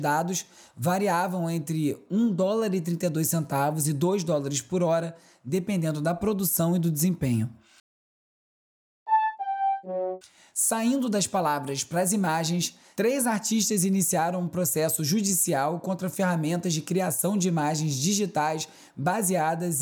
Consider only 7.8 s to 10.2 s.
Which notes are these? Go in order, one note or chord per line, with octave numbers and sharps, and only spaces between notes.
A5
G5
F#3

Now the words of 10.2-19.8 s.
Saindo das palavras para as imagens, três artistas iniciaram um processo judicial contra ferramentas de criação de imagens digitais baseadas